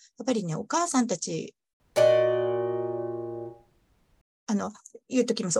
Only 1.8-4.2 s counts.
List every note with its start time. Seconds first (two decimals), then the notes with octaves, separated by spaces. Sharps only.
1.96 A#2 F#4 D5 D#5